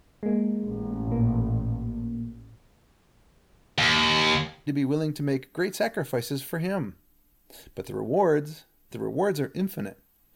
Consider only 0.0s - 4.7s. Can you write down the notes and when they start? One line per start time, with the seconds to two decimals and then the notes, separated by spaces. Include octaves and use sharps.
0.23 G#3 A#3
0.63 A1
1.08 A#2 A#3
3.78 D#2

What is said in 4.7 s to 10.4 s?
to be willing to make great sacrifices for Him. But the rewards, the rewards are infinite.